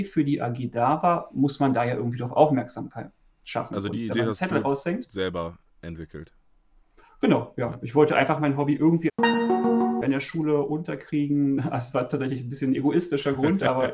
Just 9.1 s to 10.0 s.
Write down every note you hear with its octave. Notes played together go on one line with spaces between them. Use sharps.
A#3 A#5
A#3
F#4
A#3
F#4